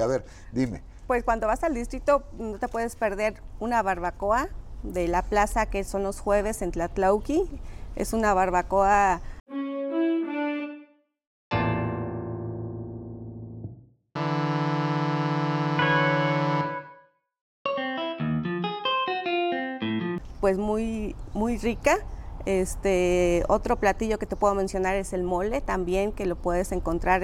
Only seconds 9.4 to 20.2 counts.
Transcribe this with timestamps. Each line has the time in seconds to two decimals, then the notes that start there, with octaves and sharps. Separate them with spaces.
9.52 C#4
9.90 E4
10.24 D4
11.51 A1 E2 A#2 F4 D5 A5
14.15 D3 E3
15.79 B4 C#5
17.66 C#5
17.77 C4
17.98 E4
18.20 D#2
18.45 F3
18.64 G#4
18.85 C5
19.08 F#4
19.26 F4
19.52 C4
19.82 A2
20.01 F3